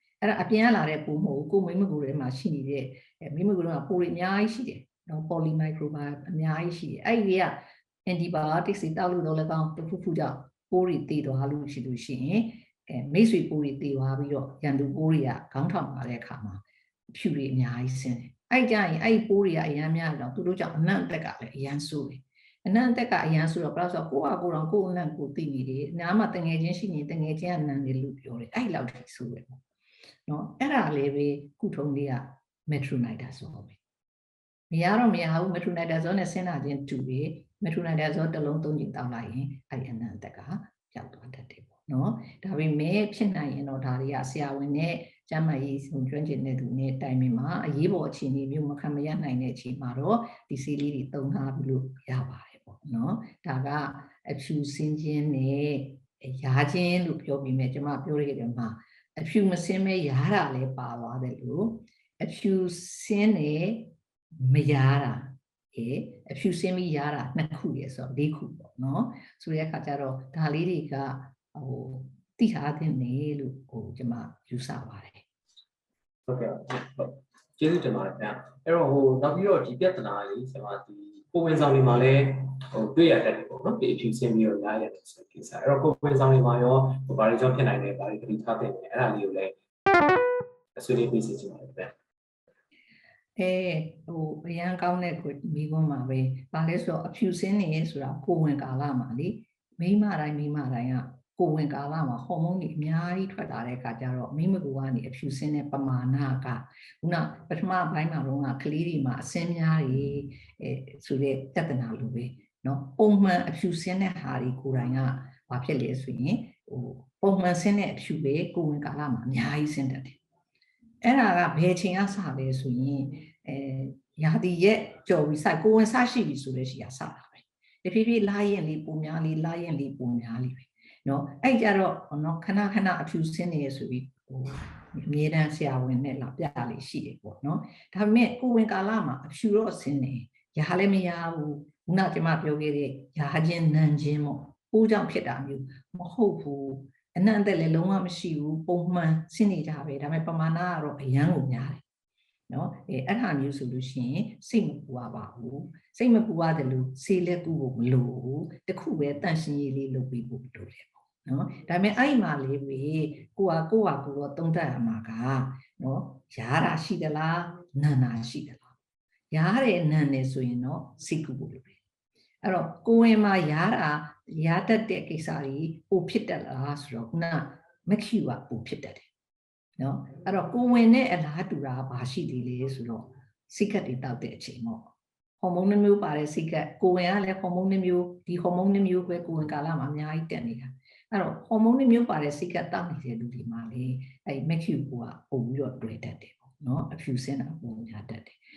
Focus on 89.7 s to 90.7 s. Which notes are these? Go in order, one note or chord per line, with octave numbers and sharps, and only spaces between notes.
G4
F4
D4
F#4
B4